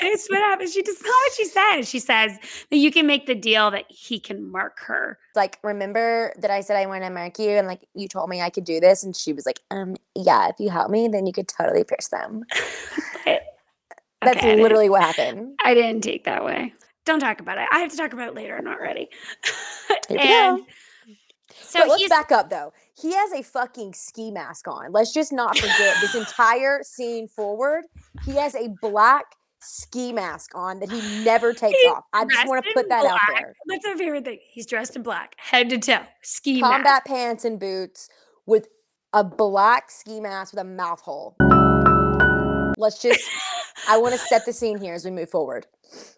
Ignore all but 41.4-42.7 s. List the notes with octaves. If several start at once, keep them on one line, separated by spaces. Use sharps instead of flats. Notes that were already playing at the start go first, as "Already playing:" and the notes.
Already playing: C#2 C#3 F#3 C#4 F#6
E6
E6
F#6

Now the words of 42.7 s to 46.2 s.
Let's just I want to set the scene here as we move forward.